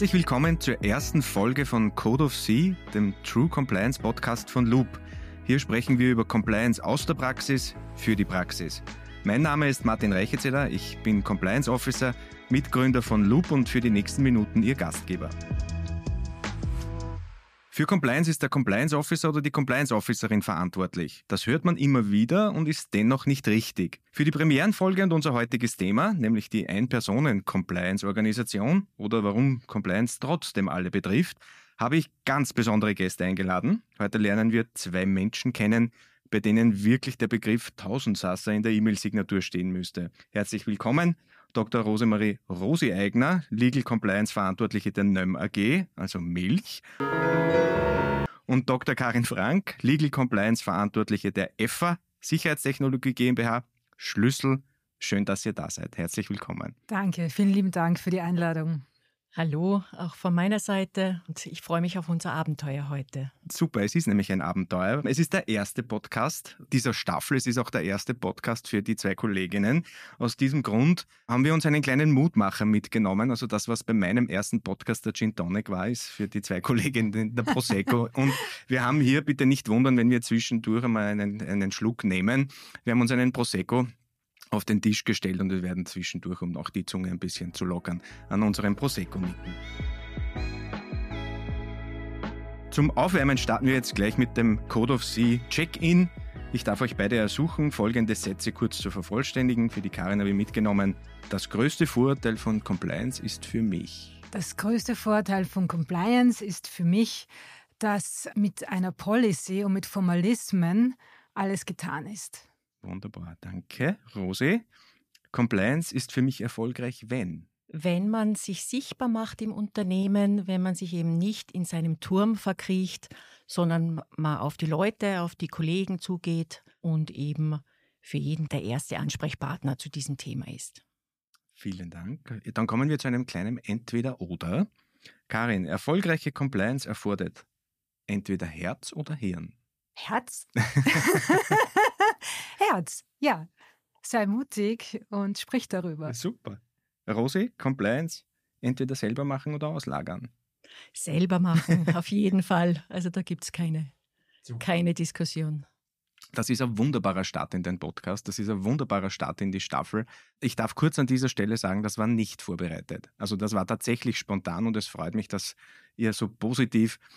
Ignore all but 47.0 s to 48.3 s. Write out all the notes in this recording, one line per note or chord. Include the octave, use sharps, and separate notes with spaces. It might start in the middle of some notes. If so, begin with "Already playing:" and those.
Already playing: C#3 A#4
E3 A#4
B4
E3
A#4
F#3 B4
C#2
A#4
C#2